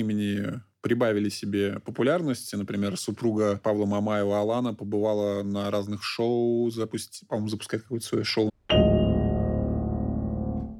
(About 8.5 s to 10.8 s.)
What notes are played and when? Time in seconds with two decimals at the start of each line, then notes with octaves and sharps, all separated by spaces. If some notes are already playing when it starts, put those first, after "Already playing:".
8.69 D1 G#1 F3 D#5 F7 G7